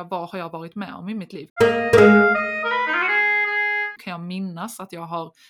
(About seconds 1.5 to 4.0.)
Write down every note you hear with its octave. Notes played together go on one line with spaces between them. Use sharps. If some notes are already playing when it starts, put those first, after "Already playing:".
F5
A#3 D#5
A#3
G#3 F5
D#5
A#4
B4
D#4
F4
F#4
G#4
G#4